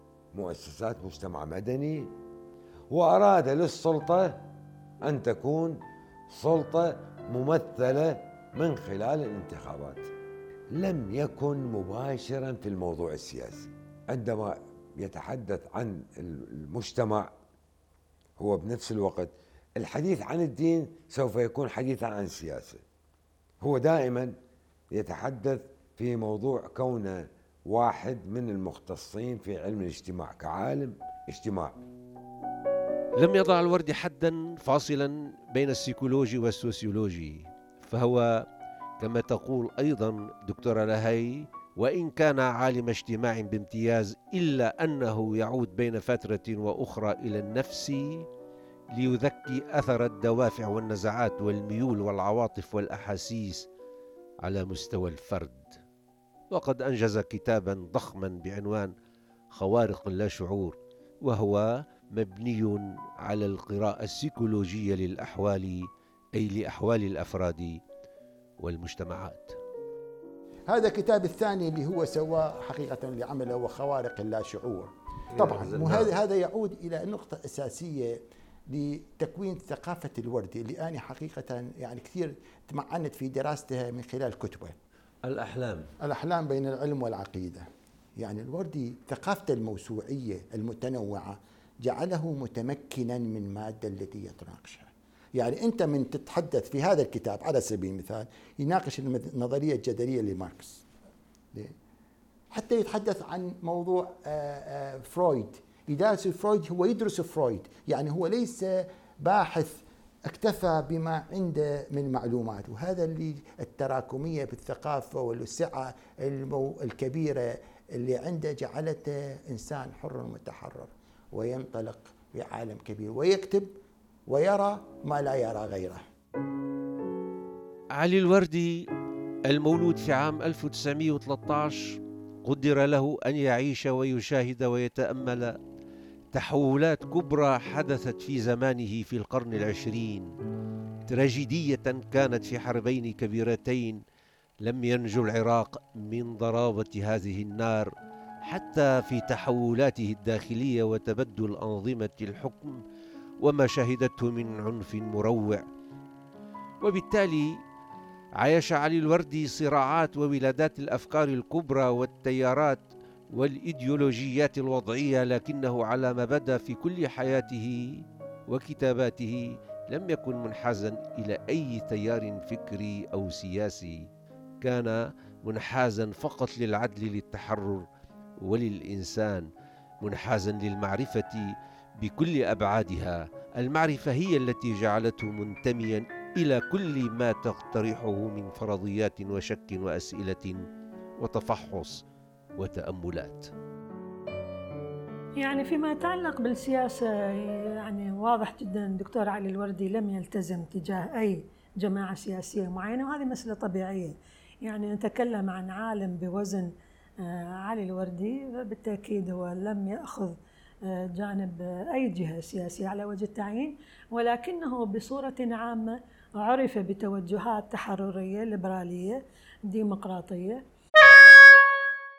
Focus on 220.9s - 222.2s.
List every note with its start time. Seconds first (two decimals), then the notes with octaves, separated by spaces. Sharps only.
220.95 D#5
221.02 C#5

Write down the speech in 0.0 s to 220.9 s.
مؤسسات مجتمع مدني. وأراد للسلطة أن تكون سلطة ممثلة من خلال الانتخابات. لم يكن مباشرا في الموضوع السياسي. عندما يتحدث عن المجتمع هو بنفس الوقت. الحديث عن الدين سوف يكون حديثا عن السياسة. هو دائما يتحدث في موضوع كونه واحد من المختصين في علم الاجتماع كعالم اجتماع. لم يضع الوردي حدا فاصلا بين السيكولوجي والسوسيولوجي فهو كما تقول أيضا دكتورة لهي وإن كان عالم اجتماع بامتياز إلا أنه يعود بين فترة وأخرى إلى النفس ليذكي أثر الدوافع والنزعات والميول والعواطف والأحاسيس على مستوى الفرد. وقد أنجز كتابا ضخما بعنوان خوارق اللاشعور وهو مبني على القراءة السيكولوجية للأحوال أي لأحوال الأفراد والمجتمعات. هذا الكتاب الثاني اللي هو سواه حقيقة اللي عمله هو خوارق اللاشعور طبعا وهذا هذا يعود إلى نقطة أساسية لتكوين ثقافة الوردي اللي أنا حقيقة يعني كثير تمعنت في دراستها من خلال كتبه. الأحلام. الأحلام بين العلم والعقيدة. يعني الوردي ثقافته الموسوعية المتنوعة جعله متمكنا من المادة التي يتناقشها. يعني أنت من تتحدث في هذا الكتاب على سبيل المثال يناقش النظرية الجدلية لماركس. حتى يتحدث عن موضوع آه، آه، فرويد. يدرس فرويد هو يدرس فرويد. يعني هو ليس باحث اكتفى بما عنده من معلومات وهذا اللي التراكمية بالثقافة والسعة الكبيرة اللي عنده جعلته إنسان حر متحرر وينطلق في عالم كبير ويكتب ويرى ما لا يرى غيره. علي الوردي المولود في عام 1913 قدر له أن يعيش ويشاهد ويتأمل تحولات كبرى حدثت في زمانه في القرن العشرين. تراجيدية كانت في حربين كبيرتين لم ينجو العراق من ضرابة هذه النار حتى في تحولاته الداخلية وتبدل أنظمة الحكم وما شهدته من عنف مروع. وبالتالي عايش علي الوردي صراعات وولادات الأفكار الكبرى والتيارات والإيديولوجيات الوضعية لكنه على ما بدا في كل حياته وكتاباته لم يكن منحازا إلى أي تيار فكري أو سياسي. كان منحازا فقط للعدل للتحرر وللإنسان منحازا للمعرفة بكل أبعادها. المعرفة هي التي جعلته منتميا إلى كل ما تقترحه من فرضيات وشك وأسئلة وتفحص وتأملات. يعني فيما يتعلق بالسياسة يعني واضح جدا الدكتور علي الوردي لم يلتزم تجاه أي جماعة سياسية معينة وهذه مسألة طبيعية. يعني نتكلم عن عالم بوزن آه، علي الوردي بالتأكيد هو لم يأخذ جانب أي جهة سياسية على وجه التعيين ولكنه بصورة عامة عرف بتوجهات تحررية ليبرالية ديمقراطية